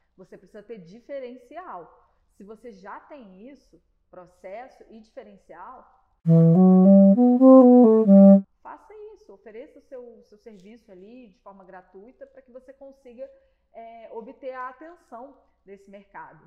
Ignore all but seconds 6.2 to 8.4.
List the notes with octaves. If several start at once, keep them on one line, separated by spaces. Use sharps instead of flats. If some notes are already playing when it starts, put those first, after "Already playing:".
E3
F#3
G3
B3
C4
B3
A3
G3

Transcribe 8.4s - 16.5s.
faça isso. Ofereça o seu, seu serviço ali de forma gratuita para que você consiga é, obter a atenção desse mercado.